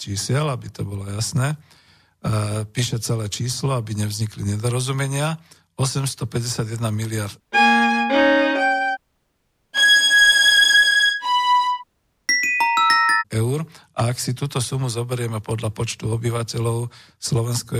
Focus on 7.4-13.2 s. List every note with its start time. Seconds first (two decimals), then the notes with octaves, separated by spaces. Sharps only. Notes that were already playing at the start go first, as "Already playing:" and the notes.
7.52 A#3 G#5
8.09 C#4 D#4
8.57 G5
9.78 G#6
11.23 B5
12.29 B6
12.43 D#7
12.60 A#5
12.77 E6
12.90 A#6
13.09 A6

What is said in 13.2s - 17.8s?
eur. A ak si túto sumu zoberieme podľa počtu obyvateľov, Slovensko